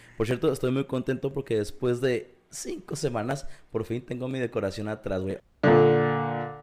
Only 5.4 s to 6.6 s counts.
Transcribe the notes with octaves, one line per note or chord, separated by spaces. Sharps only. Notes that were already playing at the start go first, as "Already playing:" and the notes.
A#2 D3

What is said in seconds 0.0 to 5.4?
Por cierto, estoy muy contento porque después de cinco semanas, por fin tengo mi decoración atrás, güey.